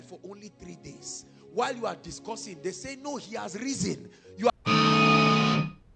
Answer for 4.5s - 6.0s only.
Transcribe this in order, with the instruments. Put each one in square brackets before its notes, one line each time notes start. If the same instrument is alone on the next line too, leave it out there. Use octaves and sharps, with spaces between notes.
[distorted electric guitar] D#3 A3 [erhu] D#6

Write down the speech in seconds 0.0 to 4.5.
for only three days. While you are discussing, they say, No, he has risen. You